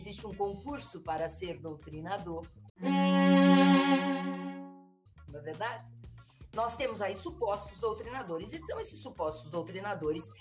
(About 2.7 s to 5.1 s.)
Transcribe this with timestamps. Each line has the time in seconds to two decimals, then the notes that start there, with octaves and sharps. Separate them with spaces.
2.81 F#3 C#4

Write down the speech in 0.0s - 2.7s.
existe um concurso para ser doutrinador,